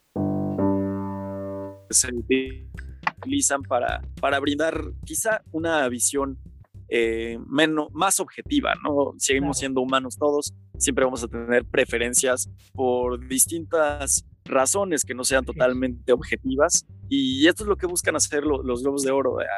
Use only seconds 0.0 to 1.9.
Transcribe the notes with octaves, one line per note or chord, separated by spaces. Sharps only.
G1
G2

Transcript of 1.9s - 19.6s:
se utilizan para, para brindar quizá una visión eh, menos, más objetiva, ¿no? Seguimos siendo humanos todos, siempre vamos a tener preferencias por distintas razones que no sean totalmente objetivas y esto es lo que buscan hacer los globos de oro